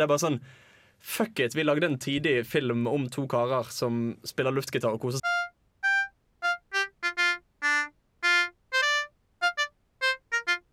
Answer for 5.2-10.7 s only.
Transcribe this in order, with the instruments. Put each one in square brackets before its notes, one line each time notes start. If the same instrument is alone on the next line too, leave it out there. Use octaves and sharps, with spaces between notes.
[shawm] F5
G5
F5
G4
F4
F4
D4
F4
C5
D5
F5
D5
C5
A#4
F4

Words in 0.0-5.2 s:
Det er bare sånn Fuck it, vi lagde en tidig film om to karer som spiller luftgitar og koser